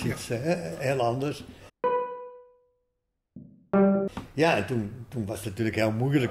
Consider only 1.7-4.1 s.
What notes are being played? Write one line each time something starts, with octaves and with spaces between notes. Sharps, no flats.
B4
G3